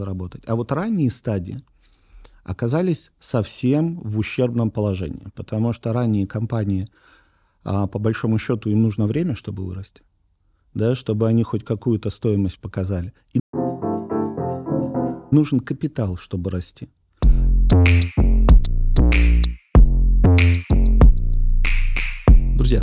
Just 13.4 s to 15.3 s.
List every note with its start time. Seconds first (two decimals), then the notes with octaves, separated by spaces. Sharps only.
13.53 E2 C3 F3
13.82 G2 F3 A3 E4 G4
14.10 G2 D3 A3 E4 G4
14.37 F2 C3 F3 C4
14.66 F1 F2 D3 A3 E4
14.94 C2 C3 F3 B3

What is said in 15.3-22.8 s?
нужен капитал, чтобы расти. Друзья,